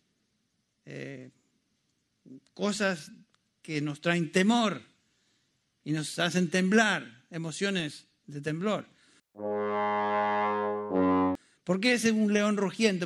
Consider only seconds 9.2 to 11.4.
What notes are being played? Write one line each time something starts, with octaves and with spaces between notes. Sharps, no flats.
G#2
F#2